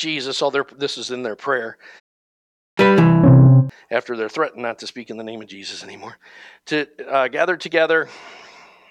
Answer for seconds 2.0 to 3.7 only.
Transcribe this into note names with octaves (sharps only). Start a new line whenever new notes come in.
G3 B4
C2 E3
C3 C4 C#4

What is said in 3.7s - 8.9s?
after they're threatened not to speak in the name of Jesus anymore, to uh, gather together.